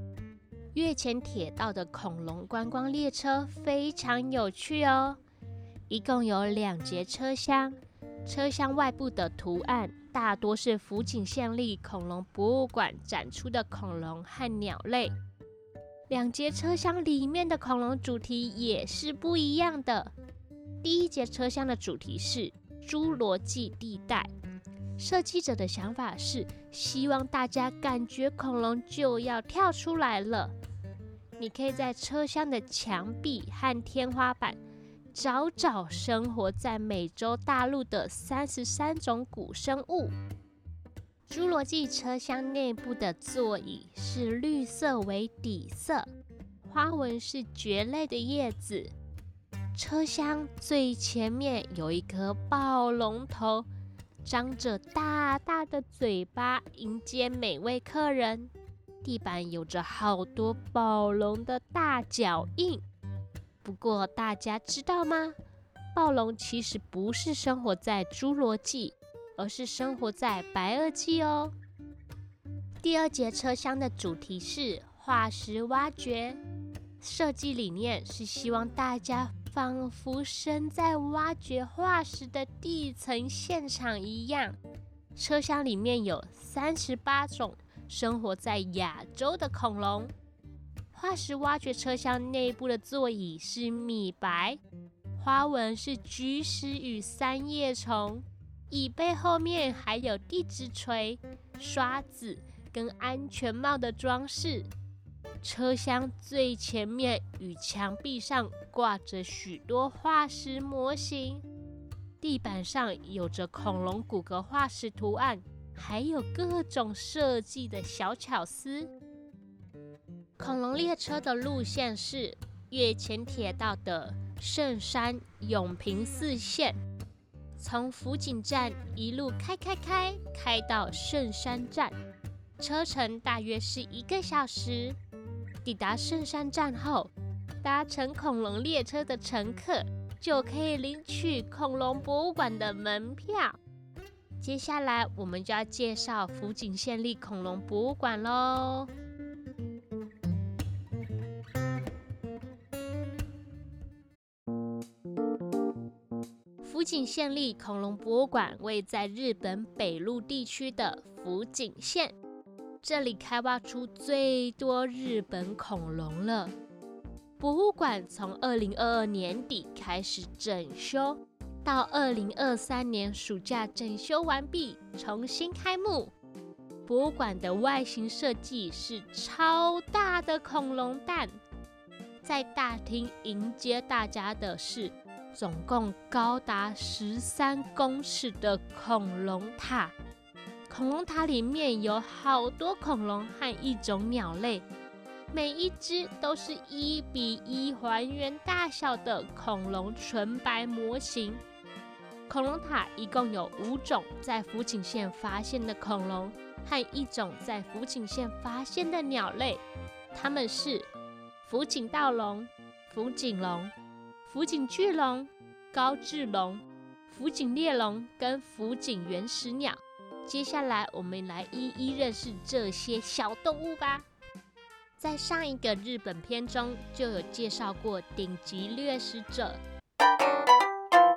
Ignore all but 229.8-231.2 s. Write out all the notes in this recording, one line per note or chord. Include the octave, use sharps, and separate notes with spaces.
D4 A#4 G5 B5
D#3 F#3 C#4 D4
B3 B5
G4
E3 F3 F4 C6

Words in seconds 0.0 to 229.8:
月前铁道的恐龙观光列车非常有趣哦，一共有两节车厢，车厢外部的图案大多是福井县立恐龙博物馆展出的恐龙和鸟类。两节车厢里面的恐龙主题也是不一样的。第一节车厢的主题是侏罗纪地带，设计者的想法是希望大家感觉恐龙就要跳出来了。你可以在车厢的墙壁和天花板找找生活在美洲大陆的三十三种古生物。侏罗纪车厢内部的座椅是绿色为底色，花纹是蕨类的叶子。车厢最前面有一颗暴龙头，张着大大的嘴巴迎接每位客人。地板有着好多暴龙的大脚印，不过大家知道吗？暴龙其实不是生活在侏罗纪，而是生活在白垩纪哦。第二节车厢的主题是化石挖掘，设计理念是希望大家仿佛身在挖掘化石的地层现场一样。车厢里面有三十八种。生活在亚洲的恐龙，化石挖掘车厢内部的座椅是米白，花纹是菊石与三叶虫，椅背后面还有地质锤、刷子跟安全帽的装饰。车厢最前面与墙壁上挂着许多化石模型，地板上有着恐龙骨骼化石图案。还有各种设计的小巧思。恐龙列车的路线是月前铁道的圣山永平四线，从福井站一路开开开开到圣山站，车程大约是一个小时。抵达圣山站后，搭乘恐龙列车的乘客就可以领取恐龙博物馆的门票。接下来，我们就要介绍福井县立恐龙博物馆喽。福井县立恐龙博物馆位在日本北陆地区的福井县，这里开挖出最多日本恐龙了。博物馆从二零二二年底开始整修。到二零二三年暑假整修完毕，重新开幕。博物馆的外形设计是超大的恐龙蛋，在大厅迎接大家的是总共高达十三公尺的恐龙塔。恐龙塔里面有好多恐龙和一种鸟类，每一只都是一比一还原大小的恐龙纯白模型。恐龙塔一共有五种在福井县发现的恐龙和一种在福井县发现的鸟类，它们是福井盗龙、福井龙、福井巨龙、高志龙、福井猎龙跟福井原始鸟。接下来我们来一一认识这些小动物吧。在上一个日本片中就有介绍过顶级掠食者